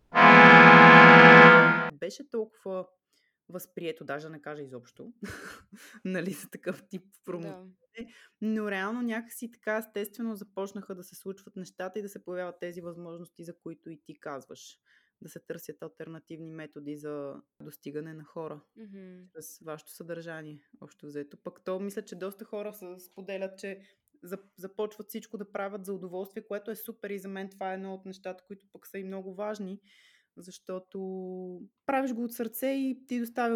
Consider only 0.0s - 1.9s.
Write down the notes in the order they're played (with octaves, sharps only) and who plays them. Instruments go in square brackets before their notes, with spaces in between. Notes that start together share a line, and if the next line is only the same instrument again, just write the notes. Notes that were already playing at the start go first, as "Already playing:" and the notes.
[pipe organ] E3 F3 G#3 A#3 B3 F4